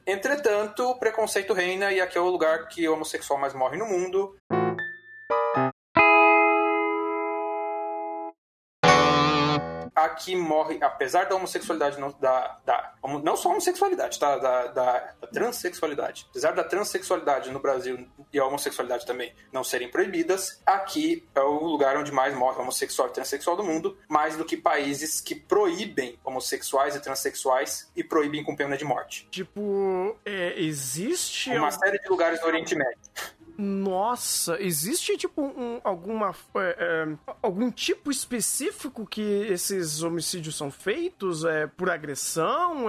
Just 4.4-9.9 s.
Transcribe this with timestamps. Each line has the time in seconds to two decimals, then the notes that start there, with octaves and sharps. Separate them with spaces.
4.50 A2 E3 F4 F#4
4.79 A6
5.30 A#4 D5 G#5 B5 D6 D#6
5.54 C3 C4 E5 G#5 D#6 A6
5.97 E4 G#4
8.84 E2 D3 F#4